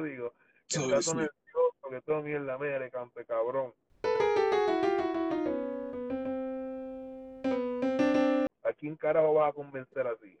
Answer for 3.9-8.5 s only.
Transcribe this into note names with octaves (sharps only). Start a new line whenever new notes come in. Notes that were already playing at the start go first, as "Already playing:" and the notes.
A4 B4
B4
G#4 A#4
G4 A4
F#4 G#4
E4 F#4
F4 G4
E4 F#4
E4 F#4
D#4 F4
B3 C#4
B3
C4
C4
C4
B3
C4
C4 D4
C4 D4